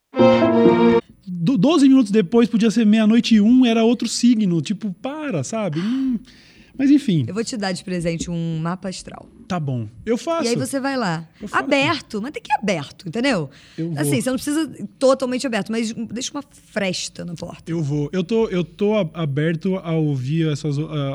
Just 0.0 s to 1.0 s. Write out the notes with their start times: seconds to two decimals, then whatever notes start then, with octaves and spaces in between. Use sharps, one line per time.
0.19 A#2 C4 C5
0.41 E4
0.53 A#3 A#4
0.65 F3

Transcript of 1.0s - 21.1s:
Do- 12 minutos depois podia ser meia-noite e um, era outro signo. Tipo, para, sabe? Hum. Mas enfim, Eu vou te dar de presente um mapa astral. tá bom. Eu faço. E aí você vai lá. Aberto, mas tem que ir aberto, entendeu? Eu vou. Assim, você não precisa totalmente aberto, mas deixa uma fresta na porta. Eu vou. Eu tô, eu tô aberto a ouvir essas, a-